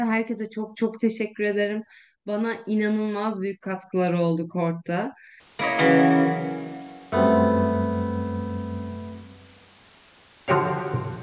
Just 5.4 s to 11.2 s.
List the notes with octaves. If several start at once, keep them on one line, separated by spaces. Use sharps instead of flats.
A#3 E4 C#5 D#5
C#3 E3 F#3 C#4
F#2 G3 A3 B3 C4
D3 F3 F#4 G4 C#5 F5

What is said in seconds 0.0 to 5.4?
Herkese çok çok teşekkür ederim. Bana inanılmaz büyük katkıları oldu kortta.